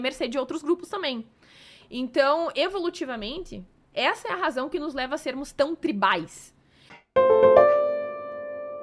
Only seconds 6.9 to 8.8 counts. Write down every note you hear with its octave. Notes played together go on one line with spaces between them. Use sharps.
C5
A4
C5
D5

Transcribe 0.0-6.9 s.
mercê de outros grupos também. Então, evolutivamente, essa é a razão que nos leva a sermos tão tribais.